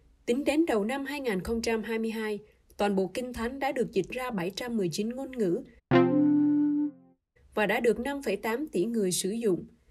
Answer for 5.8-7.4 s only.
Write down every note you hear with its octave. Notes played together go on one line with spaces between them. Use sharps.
C3 F3 C4
D4